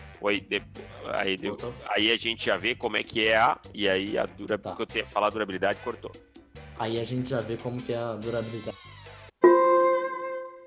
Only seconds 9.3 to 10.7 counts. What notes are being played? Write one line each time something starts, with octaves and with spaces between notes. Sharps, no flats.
F4 C5